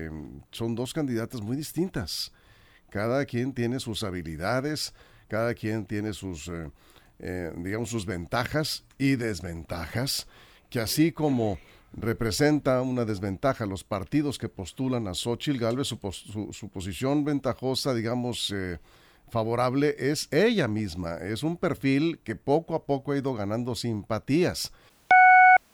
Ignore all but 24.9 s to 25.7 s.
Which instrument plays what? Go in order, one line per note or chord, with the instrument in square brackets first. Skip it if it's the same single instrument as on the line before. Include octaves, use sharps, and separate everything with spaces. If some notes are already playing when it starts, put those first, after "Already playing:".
[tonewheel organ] F#5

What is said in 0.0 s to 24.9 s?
son dos candidatas muy distintas. Cada quien tiene sus habilidades, cada quien tiene sus, eh, eh, digamos, sus ventajas y desventajas, que así como representa una desventaja los partidos que postulan a Xochitl Galvez, su, posición ventajosa, digamos, eh, favorable es ella misma. Es un perfil que poco a poco ha ido ganando simpatías.